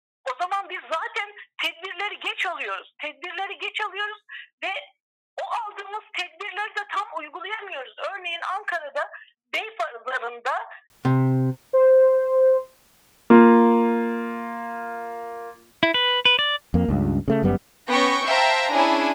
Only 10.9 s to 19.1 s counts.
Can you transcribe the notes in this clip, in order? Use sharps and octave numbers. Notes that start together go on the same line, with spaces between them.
C3
C5
A#3 F4
E4
B4
B4
D5
F2 A#3
C#2 G2
C#3 A3
G1 F#2 G3 B3
B3 C#4 G5 C#6 G6 A#6
C5 E5 F5 G5 A5 A#5
C#4 D4 E4 G#4 G#5